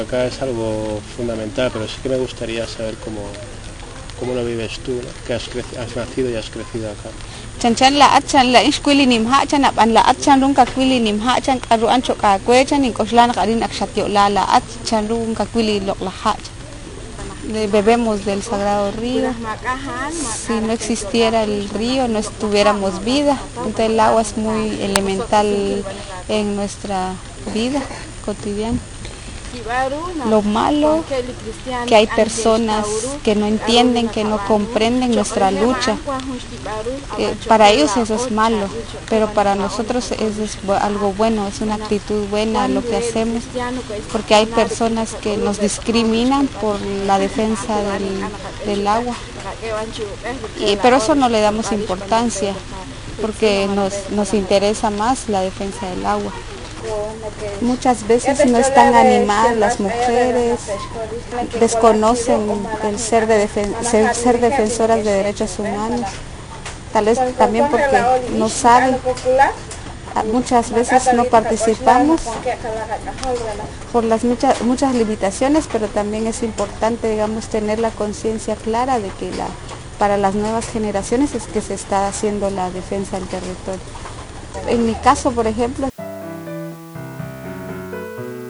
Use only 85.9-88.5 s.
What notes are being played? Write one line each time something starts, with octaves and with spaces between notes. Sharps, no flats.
G2 E5
E3
E3 D5
E3
C2
C2
F#2
F#2
A3 B4
B2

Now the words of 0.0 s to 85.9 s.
acá es algo fundamental, pero sí que me gustaría saber cómo, cómo lo vives tú, que has, has nacido y has crecido acá. Bebemos del sagrado río. Si no existiera el río, no estuviéramos vida. Entonces el agua es muy elemental en nuestra vida cotidiana. Lo malo que hay personas que no entienden, que no comprenden nuestra lucha. Eh, para ellos eso es malo, pero para nosotros eso es algo bueno, es una actitud buena lo que hacemos, porque hay personas que nos discriminan por la defensa del, del agua. Y- pero eso no le damos importancia, porque nos, nos interesa más la defensa del agua. Muchas veces no están animadas las mujeres, desconocen el ser, de defen- ser, ser defensoras de derechos humanos, tal vez también porque no saben. Ah, Muchas veces no participamos por las muchas, muchas limitaciones, pero también es importante, digamos, tener la conciencia clara de que la, para las nuevas generaciones es que se está haciendo la defensa del territorio. En mi caso, por ejemplo,